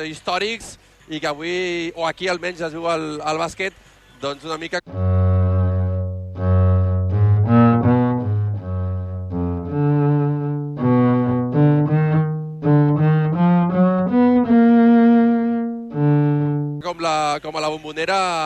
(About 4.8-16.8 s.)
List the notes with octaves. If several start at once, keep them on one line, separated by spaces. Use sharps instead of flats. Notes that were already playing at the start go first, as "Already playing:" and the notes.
F#2
F#2
G#2
A#2
B2
G#2
F#2
F2
D3
B2
D3
D#3
D3
D#3
F3
F#3
B3
A#3
D3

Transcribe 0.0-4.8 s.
històrics i que avui, o aquí almenys es juga el, el bàsquet, doncs una mica